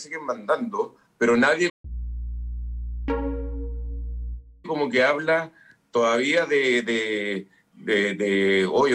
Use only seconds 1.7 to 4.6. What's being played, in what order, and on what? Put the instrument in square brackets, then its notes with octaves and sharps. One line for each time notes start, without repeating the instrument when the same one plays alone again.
[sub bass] A#1
[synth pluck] C#4 A#4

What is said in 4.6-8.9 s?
como que habla todavía de, de, de, oye,